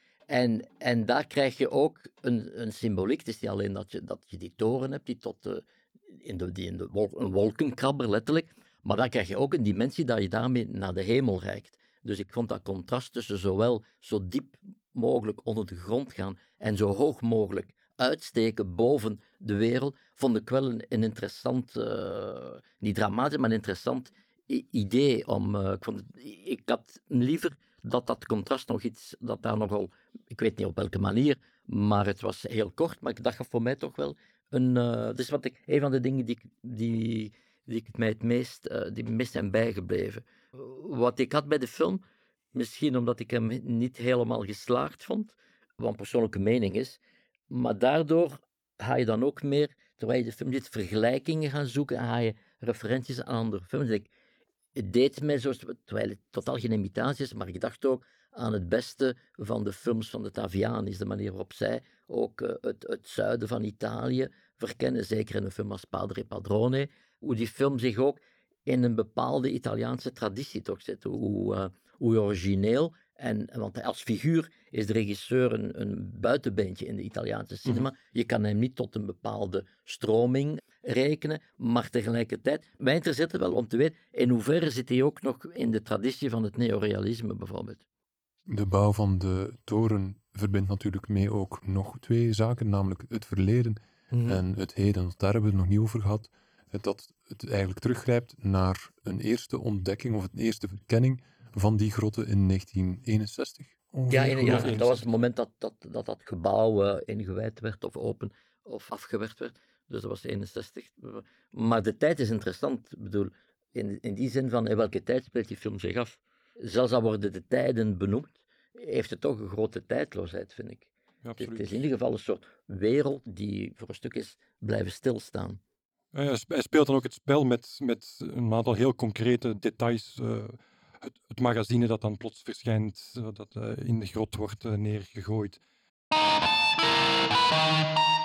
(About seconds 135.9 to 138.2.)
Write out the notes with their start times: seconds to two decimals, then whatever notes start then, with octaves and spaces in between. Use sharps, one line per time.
136.12 C#2 D#4
136.42 D#2 A5
136.79 E4 A#4
137.31 G#2 B4
137.52 D#3
137.96 A#5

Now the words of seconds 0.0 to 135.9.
en, en daar krijg je ook een, een symboliek. Het is niet alleen dat je, dat je die toren hebt, die tot de, in de, die in de een wolkenkrabber letterlijk, maar dan krijg je ook een dimensie dat je daarmee naar de hemel reikt. Dus ik vond dat contrast tussen zowel zo diep mogelijk onder de grond gaan en zo hoog mogelijk uitsteken boven de wereld, vond ik wel een, interessant, uh, niet dramatisch, maar een interessant idee om. ik, vond ik had liever dat dat contrast nog iets, dat daar nogal, ik weet niet op welke manier, maar het was heel kort, maar ik dacht voor mij toch wel een, uh, dus wat ik, een van de dingen die, die, die ik mij het meest, uh, die meest zijn bijgebleven. Wat ik had bij de film, misschien omdat ik hem niet helemaal geslaagd vond, wat persoonlijke mening is, maar daardoor ga je dan ook meer, terwijl je de film ziet, vergelijkingen gaan zoeken, ga je referenties aan andere films. Ik, het deed mij zo, terwijl het totaal geen imitatie is, maar ik dacht ook aan het beste van de films van de Tavianis, de manier waarop zij ook uh, het, het, zuiden van Italië verkennen, zeker in een film als Padre Padrone, hoe die film zich ook in een bepaalde Italiaanse traditie toch zit, hoe, uh, hoe origineel en, want als figuur is de regisseur een, een buitenbeentje in de Italiaanse cinema. Mhm. Je kan hem niet tot een bepaalde stroming rekenen, maar tegelijkertijd, wij interesseren wel om te weten, in hoeverre zit hij ook nog in de traditie van het neorealisme bijvoorbeeld. De bouw van de toren verbindt natuurlijk mee ook nog twee zaken, namelijk het verleden mhm. en het heden. Daar hebben we het nog niet over gehad. Dat het eigenlijk teruggrijpt naar een eerste ontdekking of een eerste verkenning van die grotten in 1961. Ja, ja, dat was het moment dat dat, dat, dat gebouw uh, ingewijd werd of open of afgewerkt werd. Dus dat was 61. Maar de tijd is interessant. Ik bedoel, in, in die zin van in welke tijd speelt die film zich af. Zelfs al worden de tijden benoemd, heeft het toch een grote tijdloosheid, vind ik. Ja, het is in ieder geval een soort wereld die voor een stuk is blijven stilstaan. hij speelt dan ook het spel met, met een aantal heel concrete details. Uh, het, het, magazine dat dan plots verschijnt, uh, dat uh, in de grot wordt neergegooid.